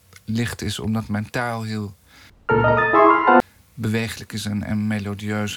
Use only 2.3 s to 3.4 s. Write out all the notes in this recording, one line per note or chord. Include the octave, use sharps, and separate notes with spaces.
C#2 A#2 A4 A#4 F6
D#5 A#5
D#6 A6
E4 G#4 E5 C6 C#6
B5 C6 F6
B3 F4 B4 C5 F#5 A5